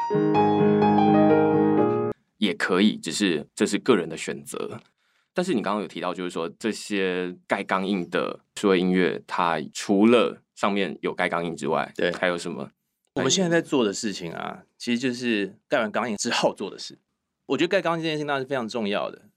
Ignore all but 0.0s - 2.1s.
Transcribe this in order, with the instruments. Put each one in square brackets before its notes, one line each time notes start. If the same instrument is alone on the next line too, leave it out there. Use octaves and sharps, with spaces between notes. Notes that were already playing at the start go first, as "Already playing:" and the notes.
Already playing: [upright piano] A#5
D#3 G#3
G#2 G#5
D#3 G#3
G#2 G#5
G5
D#3 G#3
D#5
G#2 A#4
D#3 G#3
A#2 G#4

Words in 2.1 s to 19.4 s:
也可以，只是这是个人的选择。但是你刚刚有提到，就是说这些盖钢印的数位音乐，它除了上面有盖钢印之外，对，还有什么？我们现在在做的事情啊，其实就是盖完钢印之后做的事。我觉得盖钢印这件事情当然是非常重要的。